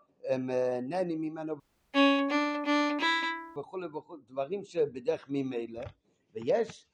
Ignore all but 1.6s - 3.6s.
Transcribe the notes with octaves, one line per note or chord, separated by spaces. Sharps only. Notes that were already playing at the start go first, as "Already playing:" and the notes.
C#4
D4
D4
E4